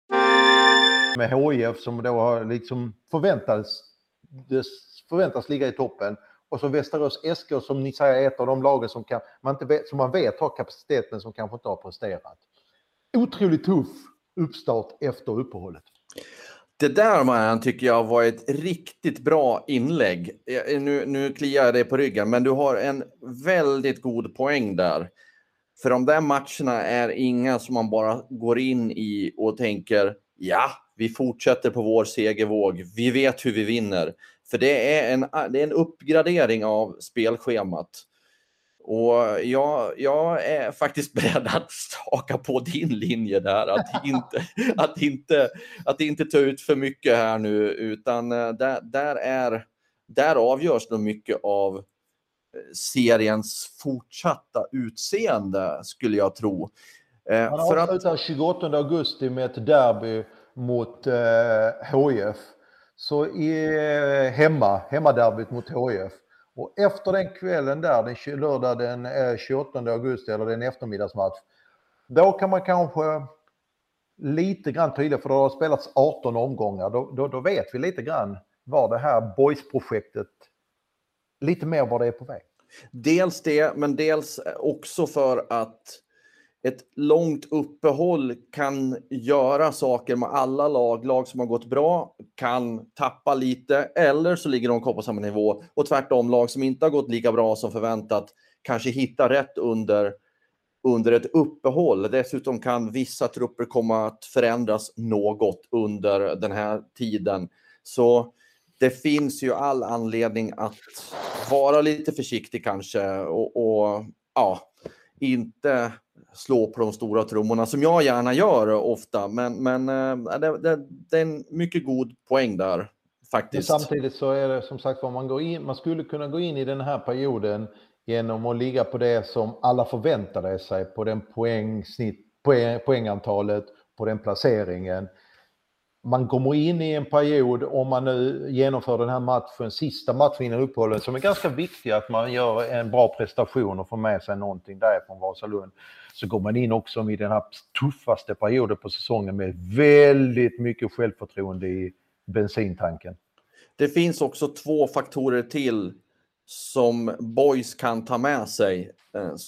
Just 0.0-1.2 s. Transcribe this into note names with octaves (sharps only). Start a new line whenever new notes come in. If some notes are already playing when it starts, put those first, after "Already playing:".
A#3 C4 G4 A6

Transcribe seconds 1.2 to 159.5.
med HIF som då har liksom förväntas, förväntas ligga i toppen. Och så Västerås SK som ni säger är ett av de lagen som, kan, man, inte vet, som man vet har kapacitet men som kanske inte har presterat. Otroligt tuff uppstart efter uppehållet. Det där man tycker jag var ett riktigt bra inlägg. Eh, nu, nu kliar jag dig på ryggen, men du har en väldigt god poäng där. För de där matcherna är inga som man bara går in i och tänker ja, vi fortsätter på vår segervåg. Vi vet hur vi vinner. För det är en, det är en uppgradering av spelschemat. Och jag, jag är faktiskt beredd att staka på din linje där, att inte, att inte, att inte ta ut för mycket här nu, utan eh, där, där, är, där avgörs nog mycket av seriens fortsatta utseende, skulle jag tro. Eh, Man för avslutar att... 28 augusti med ett derby mot eh, HIF. Så i, eh, hemma, hemmaderbyt mot HIF. Och efter den kvällen där, den lördag den 28 eh, augusti, eller den eftermiddagsmatch, då kan man kanske lite grann tydligare, för då har spelats 18 omgångar, då, då, då vet vi lite grann var det här boys-projektet, lite mer var det är på väg. Dels det, men dels också för att ett långt uppehåll kan göra saker med alla lag. Lag som har gått bra kan tappa lite eller så ligger de kvar på samma nivå. Och tvärtom, lag som inte har gått lika bra som förväntat kanske hittar rätt under, under ett uppehåll. Dessutom kan vissa trupper komma att förändras något under den här tiden. Så det finns ju all anledning att vara lite försiktig kanske och, och ja, inte slå på de stora trummorna som jag gärna gör ofta. Men, men eh, det, det, det, är en mycket god poäng där faktiskt. Men samtidigt så är det som sagt vad man går in, man skulle kunna gå in i den här perioden genom att ligga på det som alla förväntade sig på den poängsnitt, poäng, poängantalet, på den placeringen man kommer in i en period, om man nu genomför den här matchen, sista matchen innan uppehållet, som är ganska viktig att man gör en bra prestation och får med sig någonting därifrån Vasalund. Så går man in också i den här tuffaste perioden på säsongen med väldigt mycket självförtroende i bensintanken. Det finns också två faktorer till som Boys kan ta med sig eh,